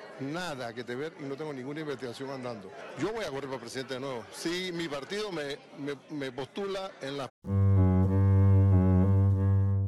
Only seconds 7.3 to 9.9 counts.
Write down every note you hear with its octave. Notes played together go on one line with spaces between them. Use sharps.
G2
F#2
G2
F#2
G2
G2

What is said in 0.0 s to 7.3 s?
nada que temer y no tengo ninguna investigación andando. Yo voy a correr para presidente de nuevo. Si mi partido me postula en las